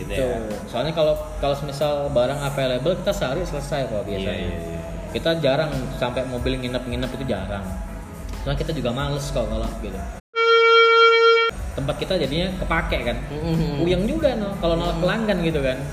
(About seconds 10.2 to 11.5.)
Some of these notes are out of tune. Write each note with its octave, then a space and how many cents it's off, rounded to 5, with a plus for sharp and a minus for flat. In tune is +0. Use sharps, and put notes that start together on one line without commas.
A#4 -30